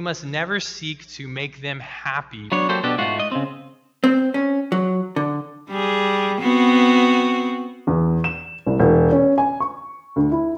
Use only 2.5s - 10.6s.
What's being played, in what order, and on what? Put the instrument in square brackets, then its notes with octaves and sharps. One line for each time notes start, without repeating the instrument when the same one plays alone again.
[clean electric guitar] F#3 B3 D4 C#5
F#3 A#3 G4 A4 C5
B2 B3 D4 G4 A4
G#2 A3 F4 F#4
D#5
C#3 C4
[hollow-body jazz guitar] C4
C#4
F#3
D3
[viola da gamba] G3 G#4
B3 C4 F#4
[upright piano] E2
E7
C2
E1
C#4
G#5
C#6
D2
E4